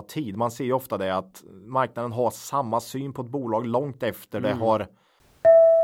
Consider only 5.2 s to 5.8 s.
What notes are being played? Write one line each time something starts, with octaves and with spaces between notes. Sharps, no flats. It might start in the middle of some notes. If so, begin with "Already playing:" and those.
E5